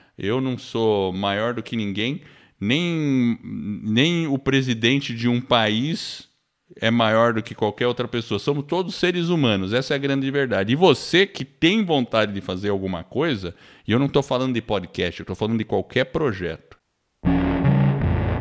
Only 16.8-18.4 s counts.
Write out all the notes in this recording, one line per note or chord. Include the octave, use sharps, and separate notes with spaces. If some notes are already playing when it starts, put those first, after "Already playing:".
D#1 F3 C#4
C#3 G3
A1 F2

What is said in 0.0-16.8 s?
Eu não sou maior do que ninguém nem, nem o presidente de um país é maior do que qualquer outra pessoa. Somos todos seres humanos, essa é a grande verdade. E você que tem vontade de fazer alguma coisa, e eu não estou falando de podcast, eu estou falando de qualquer projeto.